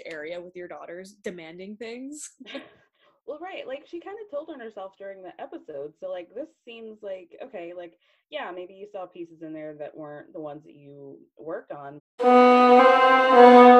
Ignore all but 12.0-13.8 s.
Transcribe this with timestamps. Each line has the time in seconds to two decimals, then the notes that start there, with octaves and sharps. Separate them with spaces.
12.22 B3
12.79 C4
13.35 B3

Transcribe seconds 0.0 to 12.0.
area with your daughters demanding things. Well right like she kind of told on herself during the episode so like this seems like okay like yeah maybe you saw pieces in there that weren't the ones that you worked on